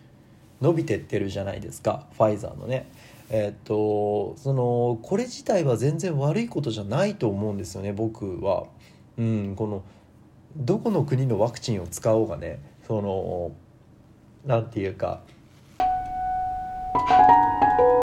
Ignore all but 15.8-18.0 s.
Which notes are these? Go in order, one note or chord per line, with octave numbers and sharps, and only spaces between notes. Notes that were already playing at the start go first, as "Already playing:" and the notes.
Already playing: F#5
B5
F#5
G#5
A#5
G#5
B4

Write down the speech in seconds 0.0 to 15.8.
う伸びてってるじゃないですか。ファイザーのね。え、っとそのこれ自体は全然悪いことじゃないと思うんですよね僕は。うん、このどこの国のワクチンを使おうがねそのなんていうか